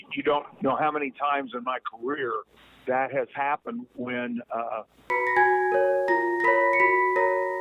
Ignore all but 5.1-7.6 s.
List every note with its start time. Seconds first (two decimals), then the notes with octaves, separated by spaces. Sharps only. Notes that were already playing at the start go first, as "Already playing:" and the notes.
Already playing: F#4 B4 A#5 B5 B6 C#7
5.27 A#6
5.36 F#4 G#5 G#6
5.72 A#4 C#5
6.08 F4 A#5 A#6
6.40 A#6
6.44 A#4 C#5 B5 B6
6.73 C#7
6.80 F#4 B5 B6
7.16 A#4 C#5 A#5 A#6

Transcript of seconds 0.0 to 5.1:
you don't know how many times in my career that has happened when uh,